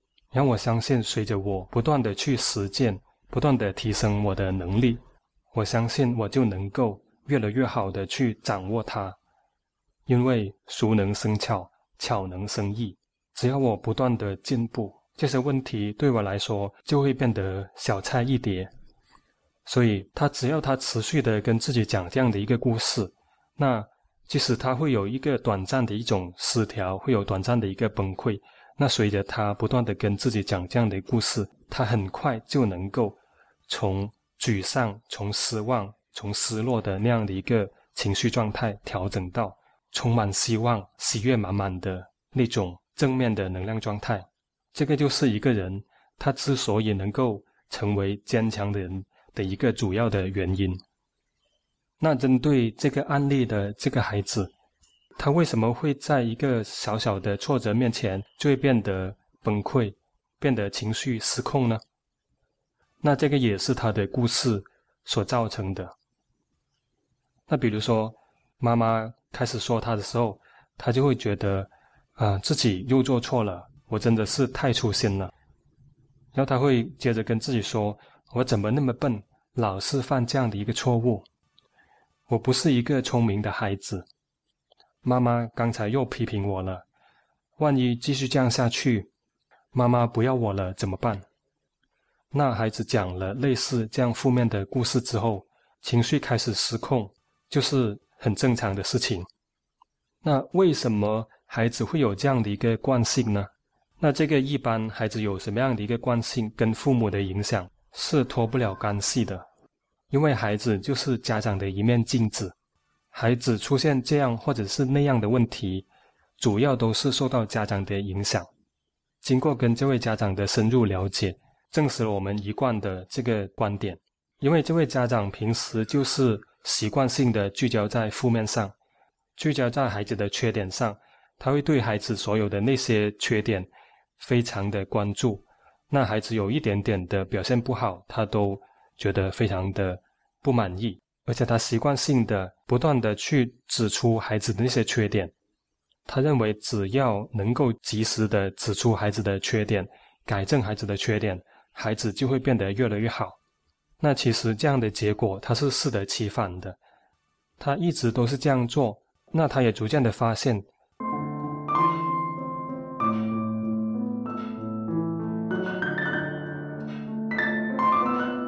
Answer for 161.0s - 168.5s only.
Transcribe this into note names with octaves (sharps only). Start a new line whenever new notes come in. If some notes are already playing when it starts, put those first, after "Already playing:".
Already playing: A3 C4 C6
D3
D3
D6
E3 C6
C4
C4
C4
A2 D6
A2
A2
B3
A3 E6
A2
E3
A3
F#3 F#6
F#6
D3 G6
A6
F#6
D3 G6
D3
A3
A3
B6
A3 A6
C4
C6
D6
B3 E6
F#6
B3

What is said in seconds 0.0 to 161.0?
让我相信，随着我不断的去实践，不断的提升我的能力，我相信我就能够。越来越好的去掌握它，因为熟能生巧，巧能生意。只要我不断的进步，这些问题对我来说就会变得小菜一碟。所以，他只要他持续的跟自己讲这样的一个故事，那即使他会有一个短暂的一种失调，会有短暂的一个崩溃，那随着他不断的跟自己讲这样的故事，他很快就能够从沮丧，从失望。从失落的那样的一个情绪状态调整到充满希望、喜悦满满的那种正面的能量状态，这个就是一个人他之所以能够成为坚强的人的一个主要的原因。那针对这个案例的这个孩子，他为什么会在一个小小的挫折面前就会变得崩溃、变得情绪失控呢？那这个也是他的故事所造成的。那比如说，妈妈开始说他的时候，他就会觉得，啊，自己又做错了，我真的是太粗心了。然后他会接着跟自己说，我怎么那么笨，老是犯这样的一个错误？我不是一个聪明的孩子。妈妈刚才又批评我了，万一继续这样下去，妈妈不要我了怎么办？那孩子讲了类似这样负面的故事之后，情绪开始失控。就是很正常的事情。那为什么孩子会有这样的一个惯性呢？那这个一般孩子有什么样的一个惯性，跟父母的影响是脱不了干系的。因为孩子就是家长的一面镜子，孩子出现这样或者是那样的问题，主要都是受到家长的影响。经过跟这位家长的深入了解，证实了我们一贯的这个观点。因为这位家长平时就是。习惯性的聚焦在负面上，聚焦在孩子的缺点上，他会对孩子所有的那些缺点非常的关注。那孩子有一点点的表现不好，他都觉得非常的不满意，而且他习惯性的不断的去指出孩子的那些缺点。他认为只要能够及时的指出孩子的缺点，改正孩子的缺点，孩子就会变得越来越好。那其实这样的结果，他是适得其反的。他一直都是这样做，那他也逐渐的发现，